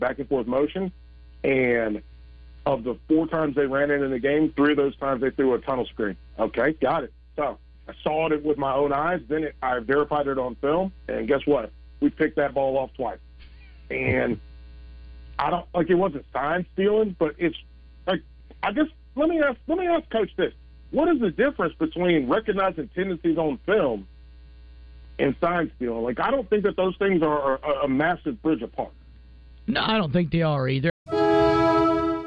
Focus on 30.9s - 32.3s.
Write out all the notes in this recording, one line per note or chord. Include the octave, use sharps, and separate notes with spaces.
E4 G#4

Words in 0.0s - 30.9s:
back and forth motion. And of the four times they ran it in the game, three of those times they threw a tunnel screen. Okay, got it. So I saw it with my own eyes. Then it, I verified it on film, and guess what? We picked that ball off twice. And I don't like it wasn't sign stealing, but it's like I guess let me ask let me ask Coach this: What is the difference between recognizing tendencies on film and sign stealing? Like I don't think that those things are a, a massive bridge apart. No, I don't think they are either.